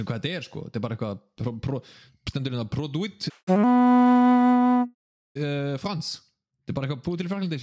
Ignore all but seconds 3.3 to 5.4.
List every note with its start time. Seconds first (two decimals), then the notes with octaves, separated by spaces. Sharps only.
3.48 F#3
3.56 G#3
3.64 B3